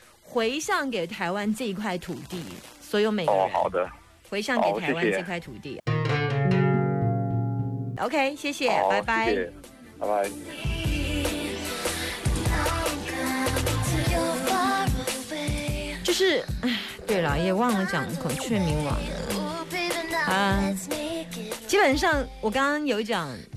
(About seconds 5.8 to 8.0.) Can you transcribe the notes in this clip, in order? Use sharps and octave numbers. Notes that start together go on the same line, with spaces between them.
A#2 D#3
D#3
D3
A#2
C#3
F#3
C#3
A#3
A#2
A#2
C3